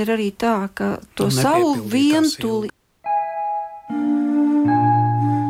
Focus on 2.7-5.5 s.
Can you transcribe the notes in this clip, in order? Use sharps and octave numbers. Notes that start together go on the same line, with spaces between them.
E5 G#5
A#3 D4
A#2 G#5
D4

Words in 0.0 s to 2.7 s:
ir arī tā, ka to savu vientuli,